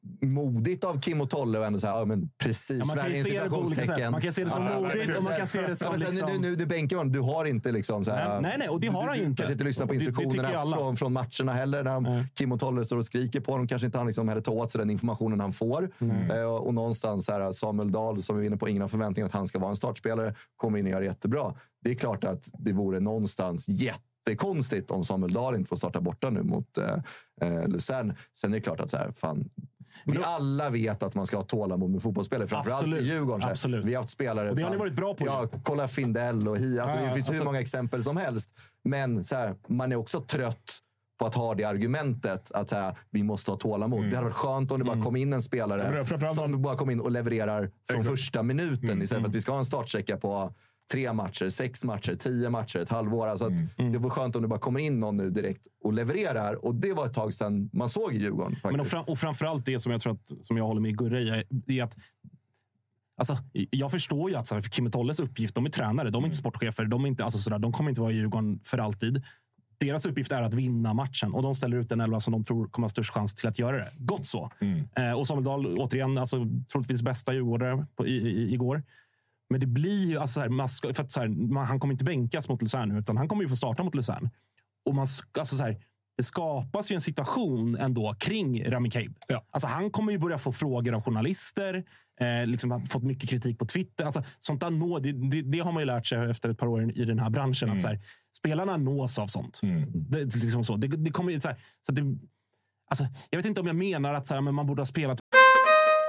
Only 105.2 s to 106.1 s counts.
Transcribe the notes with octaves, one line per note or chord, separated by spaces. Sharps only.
C5
D#5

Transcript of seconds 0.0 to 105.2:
modigt av Kim och Tolle att ändå säga ja, men precis. Ja, man kan ju se det på olika sätt. Man kan se det som Att- modigt och man kan se det som Ja, liksom- Nu, nu, du bänkar honom. Du har inte liksom så här, Nej, nej, nej, och det har han ju inte. kanske inte lyssnar på Det- det instruktionerna alla. från, från matcherna heller. När de, Kim och Tolle står och skriker på honom. Kanske inte han liksom heller tar åt sig den informationen han får. Eh, och, och någonstans så här, Samuel Dahl, som vi är inne på, ingen har förväntningar att han ska vara en startspelare, kommer in och gör det jättebra. Det är klart att det vore någonstans jättekonstigt om Samuel Dahl inte får starta borta nu mot eh, eh, Luzern. Sen är det klart att så här, fan, vi alla vet att man ska ha tålamod med fotbollsspelare, framförallt Absolut. i Djurgården. Absolut. Vi har haft spelare... Och det har ni varit bra på. Ja, kolla Findell och Hi. Alltså, Ja, det finns alltså- hur många exempel som helst. Men så här, man är också trött på att ha det argumentet att så här, vi måste ha tålamod. Det hade varit skönt om det bara kom in en Mm. Spelare som bara kom in och levererar från Exakt. Mm, första minuten istället för att vi ska ha en startsträcka på tre matcher, sex matcher, tio matcher, ett halvår. Alltså att Mm, Det vore skönt om det bara kommer in någon nu direkt och levererar. Och det var ett tag sedan man såg i Djurgården. Faktiskt. Men och, fram, och framförallt det som jag tror att, som jag håller med Gurra i, är- att Alltså, jag förstår ju att så här, för Kim och Tolles uppgift, de är tränare, de är inte sportchefer. De, är inte, alltså, sådär, de kommer inte vara i Djurgården för alltid. Deras uppgift är att vinna matchen och de ställer ut den elva som de tror kommer ha störst chans till att göra det. Gott så. Eh, och Samuel Dahl, återigen, alltså, troligtvis bästa djurgårdare på, i, i, igår. Men det blir ju... Alltså, så här, man ska, för att, så här, man, han kommer inte bänkas mot Luzern utan han kommer ju få starta mot Luzern. Och man, alltså, så här, det skapas ju en situation ändå kring Rami Kabe. Alltså, han kommer ju börja få frågor av journalister. Eh, liksom, har fått mycket kritik på Twitter. Alltså, sånt där nå, det, det, det har man ju lärt sig efter ett par år i den här branschen. Att, så här, spelarna nås av sånt. Det, det, liksom så. Det, det kommer, så här, så att det, Alltså, jag vet inte om jag menar att så här, men man borde ha spelat